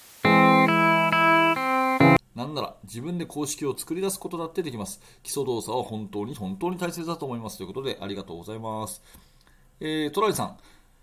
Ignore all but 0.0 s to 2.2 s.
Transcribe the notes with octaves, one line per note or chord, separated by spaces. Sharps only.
E3 G#3 C4
E4
E4
C4
C#3 E3 C4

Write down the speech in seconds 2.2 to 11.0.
なんなら自分で公式を作り出すことだってできます。基礎動作は本当に本当に大切だと思いますということでありがとうございます。えー、トライさん。